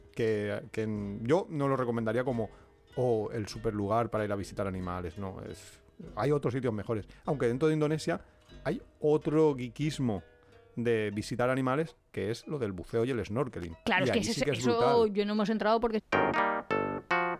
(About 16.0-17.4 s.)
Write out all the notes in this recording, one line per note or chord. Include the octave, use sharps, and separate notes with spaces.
G1 F#2 D#3 A#4 G5
G3 A#3 D#4
G1 A4
F3 F#4